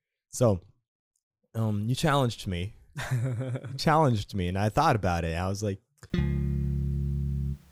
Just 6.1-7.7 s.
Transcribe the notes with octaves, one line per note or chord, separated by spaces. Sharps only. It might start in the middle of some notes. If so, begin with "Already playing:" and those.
C#2 F3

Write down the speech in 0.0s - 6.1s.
So um you challenged me. You challenged me and I thought about it. I was like,